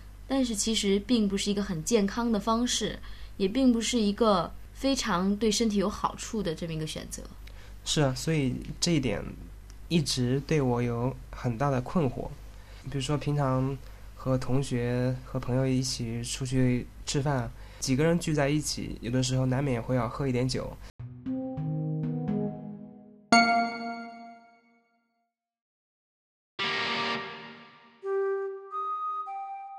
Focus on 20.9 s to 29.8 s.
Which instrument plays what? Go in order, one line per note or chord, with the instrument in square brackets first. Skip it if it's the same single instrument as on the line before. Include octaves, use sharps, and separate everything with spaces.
[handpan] B2
C4
D#3
B3
G#3
[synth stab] A#3 F5 C#7
[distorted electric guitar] G3 A#3
[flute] G4
D#6
G5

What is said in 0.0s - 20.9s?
但是其实并不是一个很健康的方式，也并不是一个非常对身体有好处的这么一个选择。是啊，所以这一点一直对我有很大的困惑。比如说，平常和同学、和朋友一起出去吃饭，几个人聚在一起，有的时候难免会要喝一点酒。